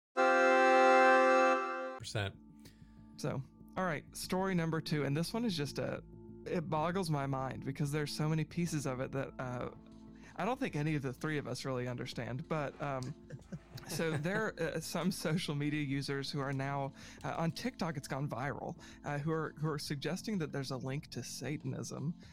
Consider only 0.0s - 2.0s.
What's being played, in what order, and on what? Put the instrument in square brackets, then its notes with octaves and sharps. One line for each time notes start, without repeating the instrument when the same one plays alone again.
[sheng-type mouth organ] C4 F4 G4 C5 F5 E6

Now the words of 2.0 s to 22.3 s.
percent. So, all right, story number two, and this one is just a it boggles my mind because there's so many pieces of it that uh, I don't think any of the three of us really understand, but um, so there are uh, some social media users who are now uh, on TikTok. It's gone viral. Uh, who are who are suggesting that there's a link to Satanism